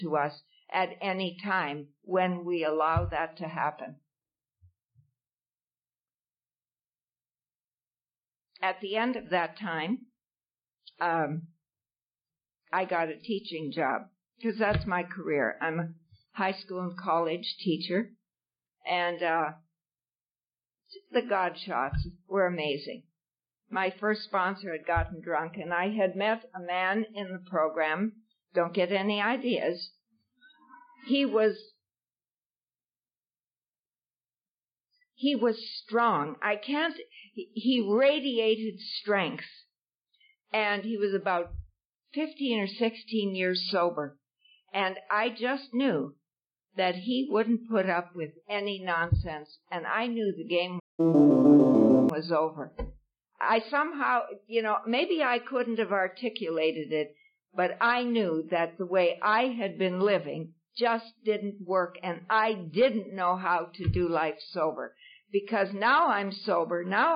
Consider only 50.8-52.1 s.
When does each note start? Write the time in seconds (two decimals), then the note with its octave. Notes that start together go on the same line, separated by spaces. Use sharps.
50.99 E3
51.14 D3
51.29 C3
51.44 D3
51.59 C3
51.74 A2
51.89 C3